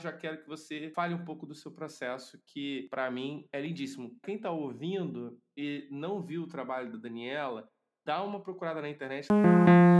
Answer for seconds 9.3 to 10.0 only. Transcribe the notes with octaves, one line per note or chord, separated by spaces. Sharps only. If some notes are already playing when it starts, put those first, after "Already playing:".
Already playing: G#3
F3
F3